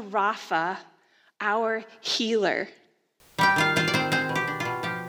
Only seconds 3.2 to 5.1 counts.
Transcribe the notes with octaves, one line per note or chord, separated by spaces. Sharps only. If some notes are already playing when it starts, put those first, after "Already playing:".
G3 G4 G5
D#3 F4 F5
C4 F4 F5
D5
D#3 C4 C5
G#3 C4 C5
B2
G4
D4
F4
B2
F3 G4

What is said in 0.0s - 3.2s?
Rapha, our healer.